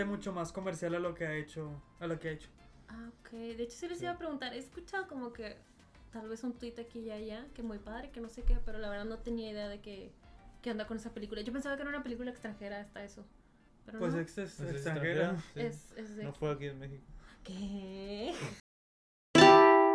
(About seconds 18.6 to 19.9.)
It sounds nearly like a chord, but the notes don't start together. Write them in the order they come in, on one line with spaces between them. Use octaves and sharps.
E4 A5 G4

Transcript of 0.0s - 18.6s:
mucho más comercial a lo que ha hecho. A lo que ha hecho. Ah, ok. De hecho, sí les iba a preguntar. He escuchado como que tal vez un tweet aquí y allá, que muy padre, que no sé qué, pero la verdad no tenía idea de que, qué onda con esa película. Yo pensaba que era una película extranjera hasta eso. Pero Pues no. es, es ¿Es extranjera. extranjera? Sí. Es, es de... No fue aquí en México. ¿Qué?